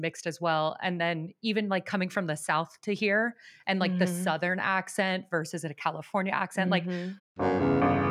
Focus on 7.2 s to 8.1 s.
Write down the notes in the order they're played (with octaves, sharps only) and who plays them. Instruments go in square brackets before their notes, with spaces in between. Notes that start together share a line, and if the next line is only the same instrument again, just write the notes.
[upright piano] G1 [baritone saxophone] F#2
[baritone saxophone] E2 [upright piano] C#3
[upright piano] G1 [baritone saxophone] E2